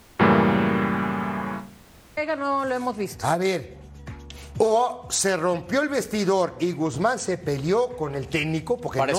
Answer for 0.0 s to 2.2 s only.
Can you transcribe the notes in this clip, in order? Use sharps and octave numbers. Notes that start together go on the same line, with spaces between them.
F#2 A2 C#3 E3 G3 A#3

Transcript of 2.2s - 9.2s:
Vega no lo hemos visto. A ver, o se rompió el vestidor y Guzmán se peleó con el técnico, porque Para no